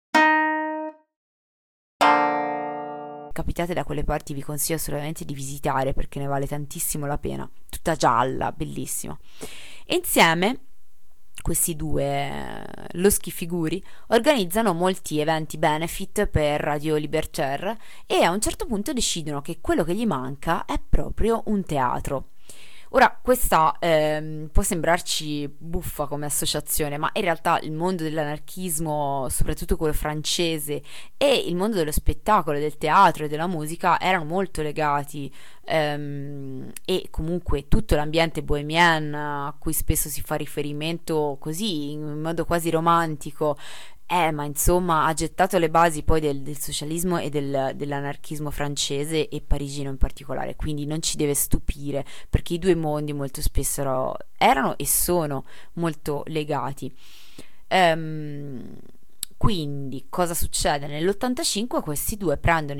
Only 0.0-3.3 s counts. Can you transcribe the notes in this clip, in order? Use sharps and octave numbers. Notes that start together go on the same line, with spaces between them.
D#4
D3 F3 A#3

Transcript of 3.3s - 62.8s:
capitate da quelle parti vi consiglio assolutamente di visitare perché ne vale tantissimo la pena, tutta gialla, bellissima. E insieme questi due loschi figuri organizzano molti eventi benefit per Radio Libertaire e a un certo punto decidono che quello che gli manca è proprio un teatro Ora, questa ehm, può sembrarci buffa come associazione, ma in realtà il mondo dell'anarchismo, soprattutto quello francese, e il mondo dello spettacolo, del teatro e della musica erano molto legati ehm, e comunque tutto l'ambiente bohemien a cui spesso si fa riferimento così in modo quasi romantico eh, ma insomma ha gettato le basi poi del, del socialismo e del, dell'anarchismo francese e parigino in particolare, quindi non ci deve stupire perché i due mondi molto spesso ero, erano e sono molto legati. Ehm, quindi cosa succede? Nell'85 questi due prendono